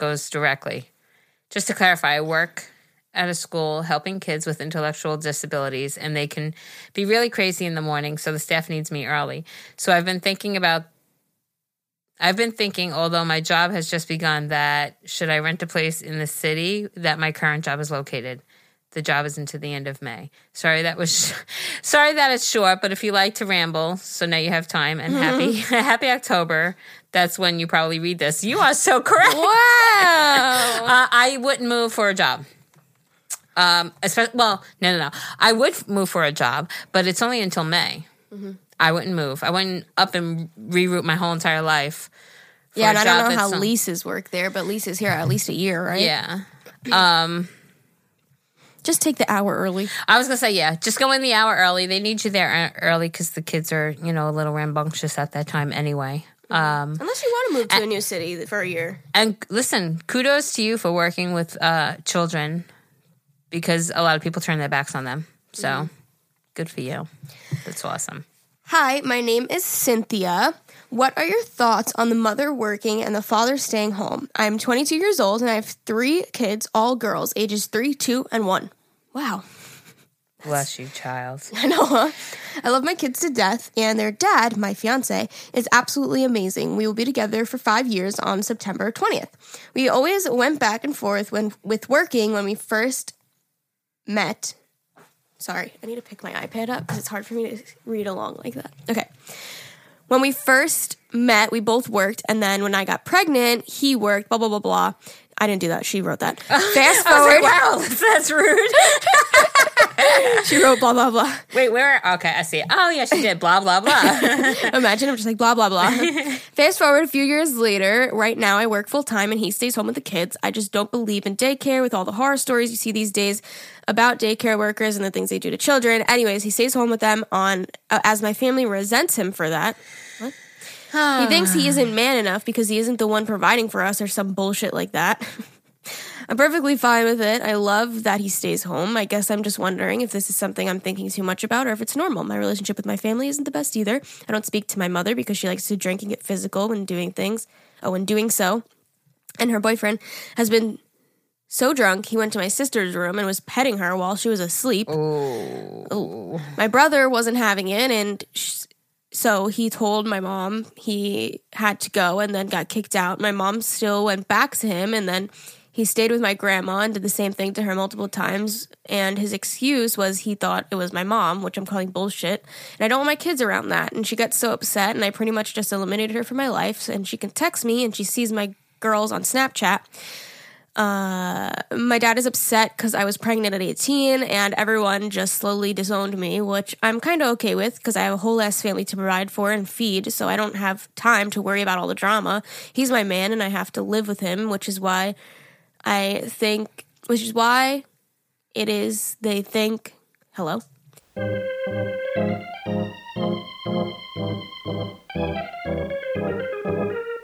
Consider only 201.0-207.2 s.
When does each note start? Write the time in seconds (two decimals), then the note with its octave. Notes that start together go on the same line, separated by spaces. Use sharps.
201.16 G#2 G3 C5
201.67 G#2 G3
202.05 C#5
202.16 G#2 F3 G#3 E5
202.29 F5
202.41 F5
202.54 G5
202.66 G#2 F3 G#3 A#5
203.16 A#2 F3 G#3 C6
203.65 A#2 F3 G#3
204.16 G#2 E3 G3
204.65 G#2 E3 G3 C6
205.10 G5
205.15 E2 E3 G3 G#5
205.28 G5
205.36 E5
205.41 F5
205.53 F5
205.65 E2 E3 G3 C#5
205.78 C#5
205.90 C#5
206.02 C5
206.15 G2 E3 G3 G#4
206.27 A#4
206.40 C5
206.52 G#4
206.65 G2 E3 G3 G#4
206.90 A#4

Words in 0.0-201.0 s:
goes directly. Just to clarify, I work at a school helping kids with intellectual disabilities, and they can be really crazy in the morning, so the staff needs me early. So I've been thinking about. I've been thinking, although my job has just begun, that should I rent a place in the city that my current job is located? The job is until the end of May. Sorry that was, sorry that it's short, but if you like to ramble, so now you have time and happy, happy October. That's when you probably read this. You are so correct. Wow. Uh, I wouldn't move for a job. Um, especially, well, no, no, no. I would move for a job, but it's only until May. Mm-hmm. I wouldn't move. I wouldn't up and reroute my whole entire life. yeah, and I don't know how on- leases work there, but leases here are at least a year, right? Yeah. Um, Just take the hour early. I was gonna say yeah. Just go in the hour early. They need you there uh, early because the kids are you know a little rambunctious at that time anyway. Um, Unless you want to move to a new city for a year. and listen, kudos to you for working with uh, children because a lot of people turn their backs on them. So mm-hmm. good for you. That's awesome. Hi, my name is Cynthia. What are your thoughts on the mother working and the father staying home? I'm 22 years old and I have three kids, all girls, ages three, two, and one. Wow. Bless you, child. I know, huh? I love my kids to death, and their dad, my fiance, is absolutely amazing. We will be together for five years on September 20th. We always went back and forth when with working when we first met. Sorry, I need to pick my iPad up because it's hard for me to read along like that. Okay. When we first met, we both worked, and then when I got pregnant, he worked, blah, blah, blah, blah. I didn't do that. She wrote that. Fast forward, wow, that's rude. she wrote blah, blah, blah. Wait, where? Okay, I see. Oh yeah, she did. Blah blah blah. Imagine I'm just like blah blah blah. Fast forward a few years later, right now I work full time and he stays home with the kids. I just don't believe in daycare with all the horror stories you see these days about daycare workers and the things they do to children. Anyways, he stays home with them on uh, as my family resents him for that. What? he thinks he isn't man enough because he isn't the one providing for us or some bullshit like that. I'm perfectly fine with it. I love that he stays home. I guess I'm just wondering if this is something I'm thinking too much about or if it's normal. My relationship with my family isn't the best either. I don't speak to my mother because she likes to drink and get physical when doing things. Oh, when doing so. And her boyfriend has been so drunk, he went to my sister's room and was petting her while she was asleep. Oh. oh my brother wasn't having it, and sh- so he told my mom he had to go and then got kicked out. My mom still went back to him, and then he stayed with my grandma and did the same thing to her multiple times. And his excuse was he thought it was my mom, which I'm calling bullshit. And I don't want my kids around that. And she got so upset, and I pretty much just eliminated her from my life. And she can text me, and she sees my girls on Snapchat. Uh, my dad is upset because I was pregnant at 18 and everyone just slowly disowned me, which I'm kind of okay with because I have a whole ass family to provide for and feed, so I don't have time to worry about all the drama. He's my man and I have to live with him, which is why I think, which is why it is they think, hello?